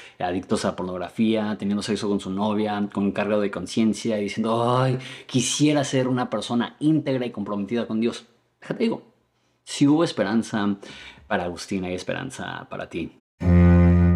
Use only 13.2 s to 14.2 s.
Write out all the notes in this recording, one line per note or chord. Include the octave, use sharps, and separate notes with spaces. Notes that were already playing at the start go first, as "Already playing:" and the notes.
F2